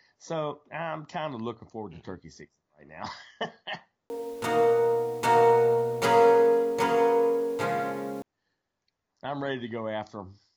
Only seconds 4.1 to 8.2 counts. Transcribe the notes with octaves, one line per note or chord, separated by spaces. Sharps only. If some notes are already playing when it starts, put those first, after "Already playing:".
Already playing: A#3 C#4
B2 A#3 D#4 F#4
B2 A#3 D#4 F#4
F#3 A#3 C#4 G#4 B4
F#3 A#3 C#4 G#4 B4
C#3 F3 G#3 C#4 F4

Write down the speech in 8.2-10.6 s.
I'm ready to go after them.